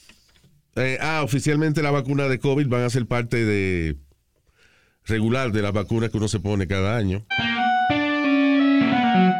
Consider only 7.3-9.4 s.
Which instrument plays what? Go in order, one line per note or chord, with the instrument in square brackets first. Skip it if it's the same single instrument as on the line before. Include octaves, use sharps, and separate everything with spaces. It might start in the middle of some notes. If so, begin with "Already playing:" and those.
Already playing: [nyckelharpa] G5
[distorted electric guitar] A#3
[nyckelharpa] F#5
[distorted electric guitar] D4 [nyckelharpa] D5
[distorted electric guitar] C#4
[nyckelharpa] E5
[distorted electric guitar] A#3
[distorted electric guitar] B3 [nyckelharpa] F#5
[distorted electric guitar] A#3
F#3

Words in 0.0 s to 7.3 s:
Eh, ah, oficialmente la vacuna de COVID van a ser parte de regular de las vacunas que uno se pone cada año.